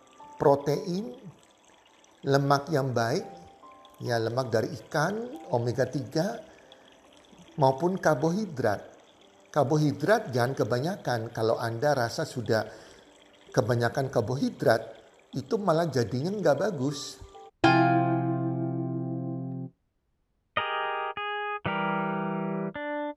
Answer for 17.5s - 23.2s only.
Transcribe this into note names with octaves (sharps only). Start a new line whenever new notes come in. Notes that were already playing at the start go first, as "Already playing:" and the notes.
C3 F3 E4 F4 G5 G#5
G4 G#4 A#4 D#5
G#4
E3 G3 G4 A#4
D4